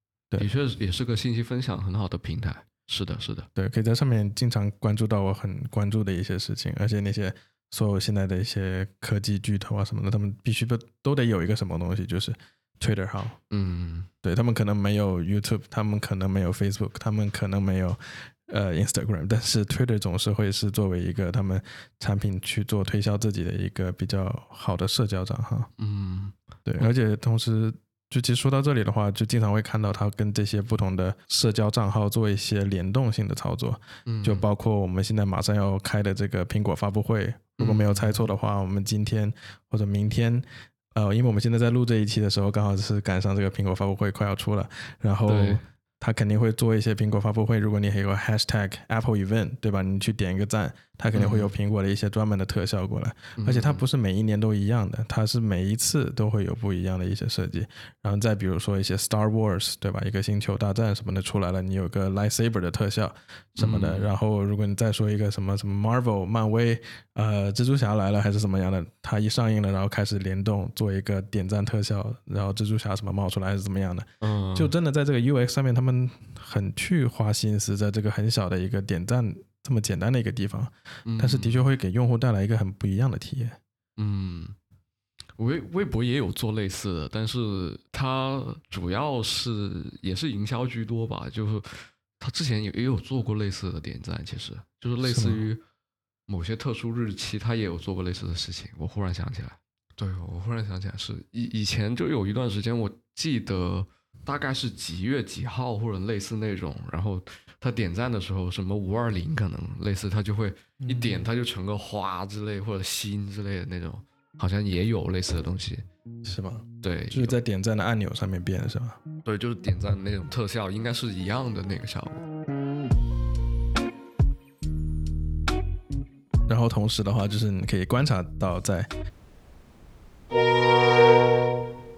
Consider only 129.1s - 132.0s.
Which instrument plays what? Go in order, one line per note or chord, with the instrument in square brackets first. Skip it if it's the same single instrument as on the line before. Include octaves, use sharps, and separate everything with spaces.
[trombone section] B2 [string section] A#4